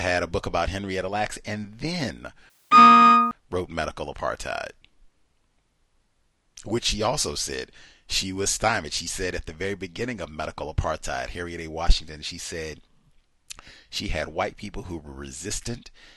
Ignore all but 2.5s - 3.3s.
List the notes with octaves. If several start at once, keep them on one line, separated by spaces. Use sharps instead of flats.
A#3 D#6